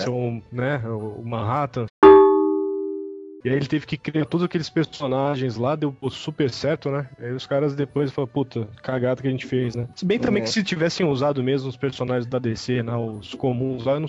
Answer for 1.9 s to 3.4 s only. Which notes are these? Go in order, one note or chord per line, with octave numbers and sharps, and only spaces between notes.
D#4 G4 D#6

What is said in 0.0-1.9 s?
ser um, né, o Manhattan.